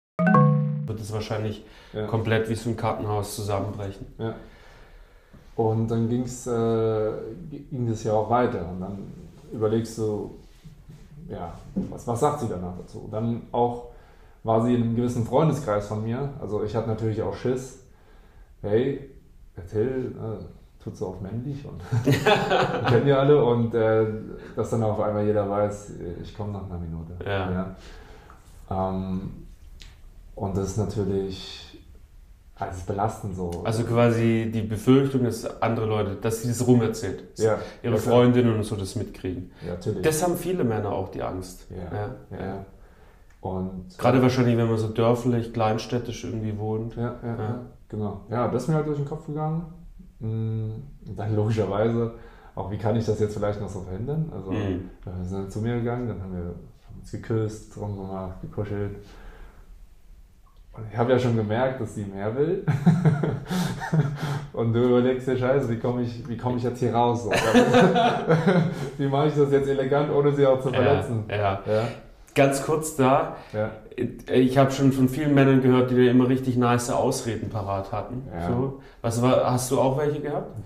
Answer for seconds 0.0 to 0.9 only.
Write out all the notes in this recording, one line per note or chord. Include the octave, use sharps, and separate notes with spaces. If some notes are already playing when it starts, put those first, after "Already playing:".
F3
G#3
D3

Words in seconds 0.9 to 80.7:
wird es wahrscheinlich Ja. komplett wie so ein Kartenhaus zusammenbrechen. Ja. Und dann ging's, äh, ging das ja auch weiter. Und dann überlegst du, ja, was, was sagt sie danach dazu? Dann auch war sie in einem gewissen Freundeskreis von mir. Also ich hatte natürlich auch Schiss. Hey, Till, äh, tut so auf männlich und wir kennen ja alle. Und äh, dass dann auf einmal jeder weiß, ich komme nach einer Minute. Ja. Ähm, und das ist natürlich also belastend so. Also quasi die Befürchtung, dass andere Leute, dass sie das rumerzählt. ja, Ihre ja. Freundinnen und so das mitkriegen. Ja, natürlich. Das haben viele Männer auch die Angst. Ja, ja. ja. Und Gerade wahrscheinlich, wenn man so dörflich, kleinstädtisch irgendwie wohnt. ja, ja, Ja. genau. Ja, das ist mir halt durch den Kopf gegangen. Und dann logischerweise auch wie kann ich das jetzt vielleicht noch so verhindern? Also Mhm. wir sind zu mir gegangen, dann haben wir haben uns geküsst, rumgemacht, gekuschelt. Ich habe ja schon gemerkt, dass sie mehr will. Und du überlegst dir, scheiße, wie komme ich, wie komme ich jetzt hier raus? Wie mache ich das jetzt elegant, ohne sie auch zu verletzen? Ja, ja. Ja, Ganz kurz da, ja. ich habe schon von vielen Männern gehört, die da immer richtig nice Ausreden parat hatten. So. Was war, hast du auch welche gehabt?